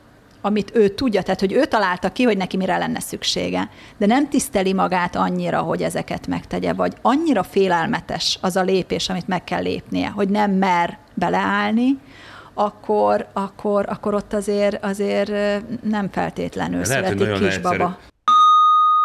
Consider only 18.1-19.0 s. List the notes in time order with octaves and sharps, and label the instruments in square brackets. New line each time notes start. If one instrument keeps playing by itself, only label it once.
[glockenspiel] D#6